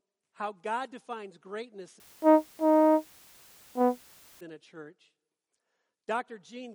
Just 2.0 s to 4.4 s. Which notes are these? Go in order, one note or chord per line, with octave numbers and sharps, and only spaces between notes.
D#4
D#4
B3